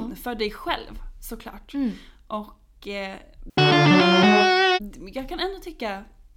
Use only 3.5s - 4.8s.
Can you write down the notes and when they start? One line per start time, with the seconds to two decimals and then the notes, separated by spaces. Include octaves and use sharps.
3.57 D3 F#4
3.72 F4
3.86 D4
3.91 F#3
4.00 F4
4.23 G#3 F#4